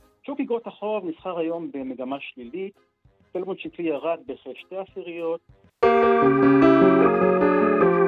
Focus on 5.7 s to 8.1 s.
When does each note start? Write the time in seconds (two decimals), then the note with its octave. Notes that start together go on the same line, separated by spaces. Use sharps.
5.83 A#3 G4
6.02 A#3
6.22 C#3
6.43 C#3
6.62 E4
6.81 F#3
7.01 A#3 G#4
7.21 F#3
7.41 D4 G#4
7.61 A3
7.80 F3 G4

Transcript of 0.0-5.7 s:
שוק אגרות החוב נסחר היום במגמה שלילית, טלבון שקלי ירד בכשתי עשיריות